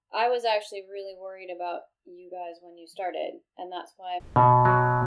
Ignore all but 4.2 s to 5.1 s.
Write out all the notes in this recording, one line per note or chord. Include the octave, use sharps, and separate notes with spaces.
B2
F#3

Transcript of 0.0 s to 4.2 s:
I was actually really worried about you guys when you started, and that's why I